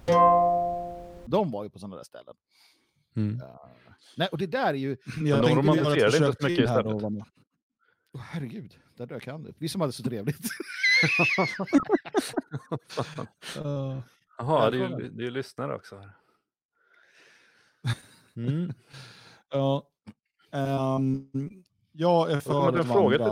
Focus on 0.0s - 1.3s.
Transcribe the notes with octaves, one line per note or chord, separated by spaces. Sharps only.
F3 C5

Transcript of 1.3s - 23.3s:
de var ju på sådana där ställen. Ja. Nej, och det där är ju, Jag tänkte göra ett försök till här och. Åh, herregud, där dök han upp. Vi som hade så trevligt. Eh, Jaha, det är ju, det är ju lyssnare också. Här. Mm. Ja. Ehm, jag är Jag för har en att fråga till